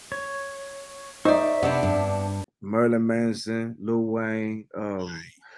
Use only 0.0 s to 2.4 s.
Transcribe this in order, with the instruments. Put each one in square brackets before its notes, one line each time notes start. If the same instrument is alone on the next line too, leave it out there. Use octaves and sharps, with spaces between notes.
[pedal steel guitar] C#5
[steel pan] D#4 [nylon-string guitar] C5 D5 [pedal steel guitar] E5 C#6
[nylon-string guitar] C3 [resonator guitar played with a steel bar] B3 C4 D4
[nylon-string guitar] G2